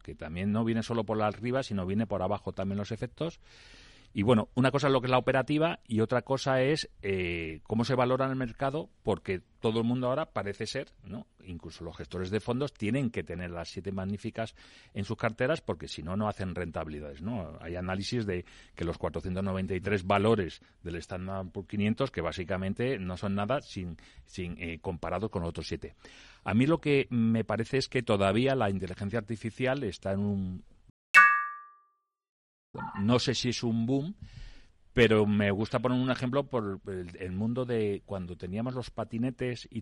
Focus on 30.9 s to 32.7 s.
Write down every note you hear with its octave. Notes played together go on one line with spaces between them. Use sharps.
D6 F#6 G#6 A#6 C#7 E7